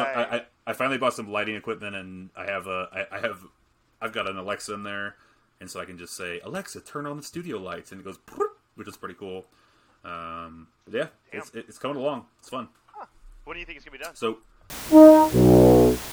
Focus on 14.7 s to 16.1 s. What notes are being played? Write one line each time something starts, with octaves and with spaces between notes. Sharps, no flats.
D#4
B1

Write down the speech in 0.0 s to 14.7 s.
I, I, I finally bought some lighting equipment, and I have a, I, I have, I've got an Alexa in there, and so I can just say, Alexa, turn on the studio lights, and it goes, which is pretty cool. Um, yeah, it's it's coming along. It's fun. When do you think it's gonna be done? So